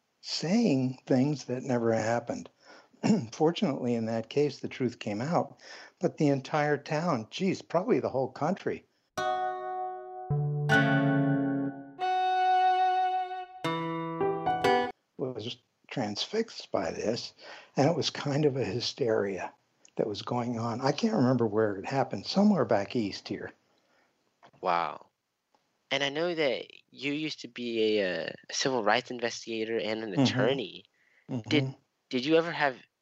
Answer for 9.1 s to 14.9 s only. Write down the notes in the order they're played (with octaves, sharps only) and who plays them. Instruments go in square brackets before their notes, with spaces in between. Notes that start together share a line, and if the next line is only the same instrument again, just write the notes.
[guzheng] F#4 [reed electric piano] D#5 F#5
[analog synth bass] D3
[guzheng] C#3 F3 A3 [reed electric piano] G5 F#6
[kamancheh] F#4 F#5
[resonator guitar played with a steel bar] E3
[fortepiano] G4
F#5
[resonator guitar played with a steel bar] B3 [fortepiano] G4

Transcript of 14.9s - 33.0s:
was transfixed by this, and it was kind of a hysteria that was going on. I can't remember where it happened, somewhere back east here. Wow. And I know that you used to be a, uh, a civil rights investigator and an Mm-hmm. attorney. Mhm. Did did you ever have